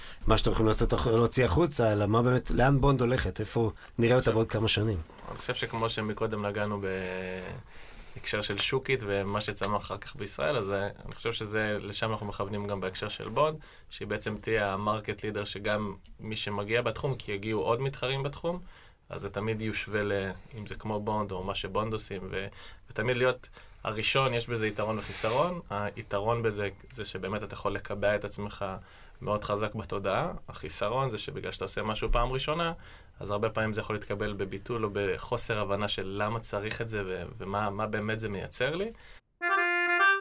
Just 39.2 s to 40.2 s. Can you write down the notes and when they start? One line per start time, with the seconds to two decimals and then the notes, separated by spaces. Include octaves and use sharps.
39.42 F4
39.50 G4
39.57 F4
39.88 F4
39.99 G4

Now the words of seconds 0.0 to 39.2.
מה שאתם יכולים לעשות, להוציא החוצה, אלא מה באמת, לאן בונד הולכת? איפה נראה אותה בעוד כמה שנים? אני חושב שכמו שמקודם נגענו בהקשר של שוקית ומה שצמח אחר כך בישראל, אז אה, אני חושב שזה, לשם אנחנו מכוונים גם בהקשר של בונד, שהיא בעצם תהיה המרקט לידר שגם מי שמגיע בתחום, כי יגיעו עוד מתחרים בתחום, אז זה תמיד יושווה ל... אם זה כמו בונד או מה שבונד עושים, ו, ותמיד להיות הראשון, יש בזה יתרון וחיסרון. היתרון בזה זה שבאמת אתה יכול לקבע את עצמך מאוד חזק בתודעה. החיסרון זה שבגלל שאתה עושה משהו פעם ראשונה, אז הרבה פעמים זה יכול להתקבל בביטול או בחוסר הבנה של למה צריך את זה ו- ומה מה באמת זה מייצר לי.